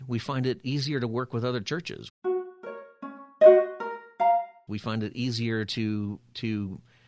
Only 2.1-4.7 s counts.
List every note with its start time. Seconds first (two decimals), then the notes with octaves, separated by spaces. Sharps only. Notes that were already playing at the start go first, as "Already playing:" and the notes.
2.24 F#4
2.63 A#4 C#5
3.02 C#4
3.41 F#4 C5 D#5
3.80 A#4
4.20 F5 A#5